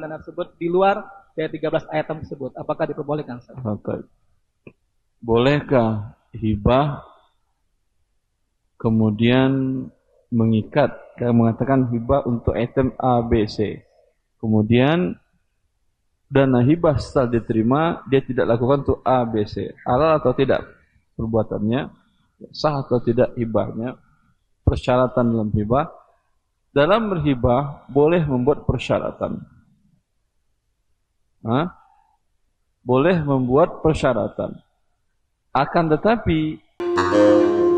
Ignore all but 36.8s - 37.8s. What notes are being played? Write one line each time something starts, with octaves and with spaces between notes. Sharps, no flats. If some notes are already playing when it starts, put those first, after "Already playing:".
Already playing: F4
F#2
G#2
F4
F4